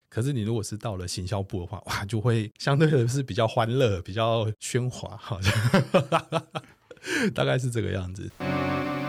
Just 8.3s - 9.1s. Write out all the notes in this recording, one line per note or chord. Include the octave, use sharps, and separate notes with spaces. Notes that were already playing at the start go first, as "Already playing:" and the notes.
F#2 C#3 F#3 C4 D4
C#3 F#3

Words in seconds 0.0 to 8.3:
可是你如果是到了行销部的话，哇，就会相对的是比较欢乐、比较喧哗，好像大概是这个样子。